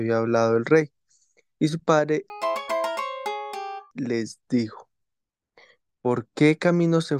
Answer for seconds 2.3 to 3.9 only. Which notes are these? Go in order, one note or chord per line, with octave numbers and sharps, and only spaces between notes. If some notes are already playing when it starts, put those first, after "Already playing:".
Already playing: G#4
E4 C5 C6
C#5 C#6
E4 C5 C6
A#4 A#5
C5 C#5 C#6
G#4
G4